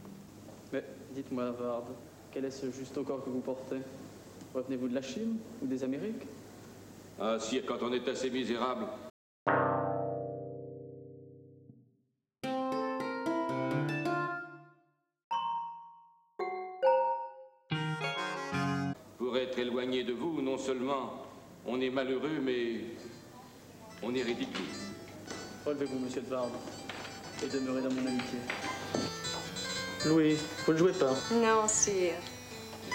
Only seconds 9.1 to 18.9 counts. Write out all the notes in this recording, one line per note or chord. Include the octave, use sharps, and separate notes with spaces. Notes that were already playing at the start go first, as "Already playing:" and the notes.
G2 C3 D#3
C4
A4
A#4
E4
C3
D3
A5
F4
A#5 C6 C#6
F#4 G4 F#5
C5 G#5 A#5
D#3 A#4
G#4 C#5 F5
D#3 F#3 C5
C#4
F#2 C#3 F4 G#4
G#4